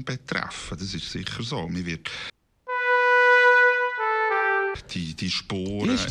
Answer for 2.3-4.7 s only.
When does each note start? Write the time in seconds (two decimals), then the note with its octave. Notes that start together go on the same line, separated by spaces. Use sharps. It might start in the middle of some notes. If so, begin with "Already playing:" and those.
2.70 B4
3.99 A4
4.31 G4